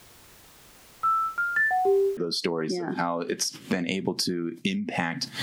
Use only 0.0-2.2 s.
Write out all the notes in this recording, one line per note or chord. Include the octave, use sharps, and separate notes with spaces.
E6
F6
A6
F#5
G4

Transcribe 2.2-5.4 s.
those stories Yeah. of how it's been able to impact